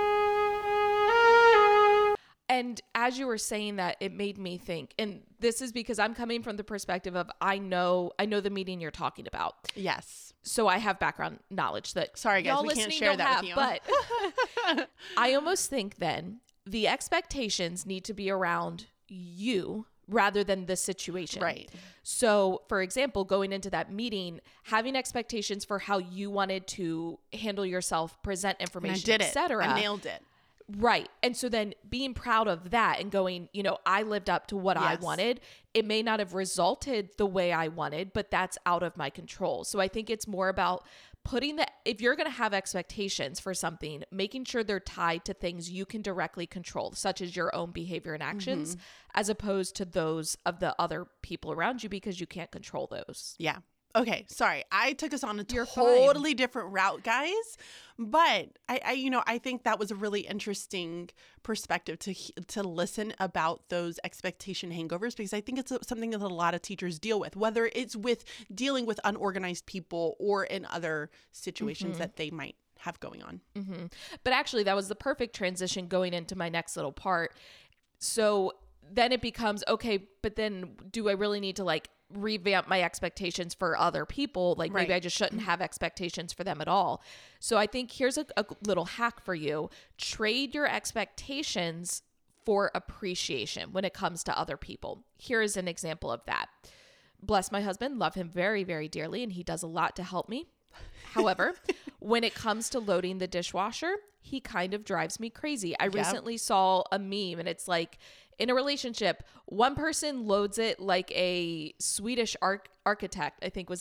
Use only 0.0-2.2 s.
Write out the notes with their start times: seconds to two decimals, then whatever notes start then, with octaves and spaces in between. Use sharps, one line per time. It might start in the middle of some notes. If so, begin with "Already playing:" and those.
Already playing: G#4
0.64 G#4
1.08 A#4
1.53 G#4